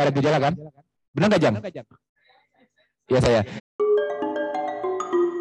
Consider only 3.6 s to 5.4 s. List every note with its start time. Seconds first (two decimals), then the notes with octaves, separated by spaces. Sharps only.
3.80 G#4
3.97 D5
4.10 F5
4.22 D#4
4.36 D5
4.55 F#5
4.68 F5
4.84 F#4
5.00 D#6
5.13 F4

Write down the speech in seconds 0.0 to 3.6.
gak ada gejala kan? Benar gak Jang? Iya saya.